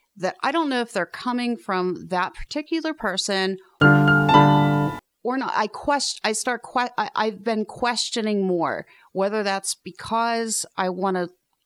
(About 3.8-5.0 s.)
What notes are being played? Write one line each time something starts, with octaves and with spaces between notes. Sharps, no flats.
D3 G3 D4 F4 F6
F6
A5
D3 G3 D4 F4 B5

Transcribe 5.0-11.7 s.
or not. I question. I start. Que- I, I've been questioning more whether that's because I want to